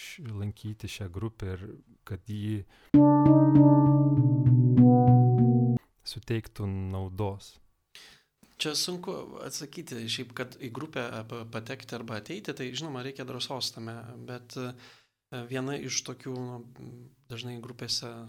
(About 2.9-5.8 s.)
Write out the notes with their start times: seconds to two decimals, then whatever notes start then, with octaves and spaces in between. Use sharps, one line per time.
2.94 C#3 D4
3.25 C#3 D#4
3.55 C#3 D4
3.86 C#3
4.17 B2
4.46 B2
4.77 B2 B3
5.08 B2
5.38 A#3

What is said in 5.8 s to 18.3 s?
suteiktų naudos. Čia sunku atsakyti, šiaip, kad į grupę patekti arba ateiti, tai žinoma, reikia drąsos tame, bet uh, Viena iš tokių nu, dažnai grupėse